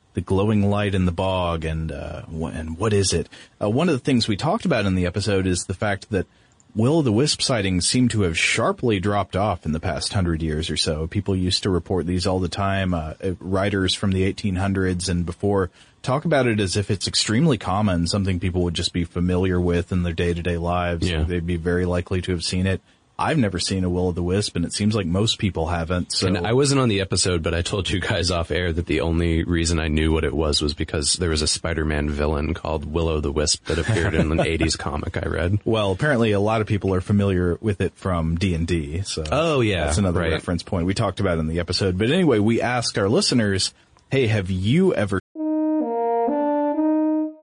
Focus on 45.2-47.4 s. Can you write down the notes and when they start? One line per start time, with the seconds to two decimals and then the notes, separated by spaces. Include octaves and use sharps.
45.36 D#4
45.82 A#3
46.28 D4
46.74 D#4